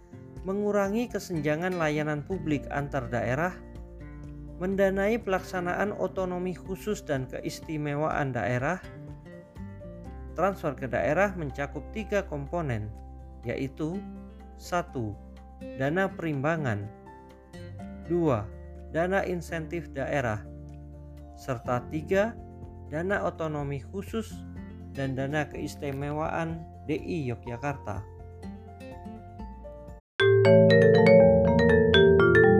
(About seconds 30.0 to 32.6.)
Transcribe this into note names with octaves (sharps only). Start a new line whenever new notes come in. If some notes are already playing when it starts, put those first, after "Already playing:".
A2 G4
E3 A3 C#5
C#3 A#4
A4
F3 A3 A#4
C#5
E2
E3 A#3
A#4
F2 A4
E3 A#3 G4
A#2 F4
A4
G3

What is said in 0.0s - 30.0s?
mengurangi kesenjangan layanan publik antar daerah, mendanai pelaksanaan otonomi khusus dan keistimewaan daerah, transfer ke daerah mencakup tiga komponen, yaitu satu, Dana perimbangan 2. Dana insentif daerah serta tiga Dana otonomi khusus dan dana keistimewaan DI Yogyakarta